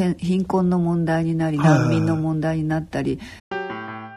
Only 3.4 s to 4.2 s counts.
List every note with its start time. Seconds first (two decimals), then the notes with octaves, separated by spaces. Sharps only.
3.51 F#3 G4
3.70 A2
3.88 A2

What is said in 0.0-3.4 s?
貧困の問題になり難民の問題になったり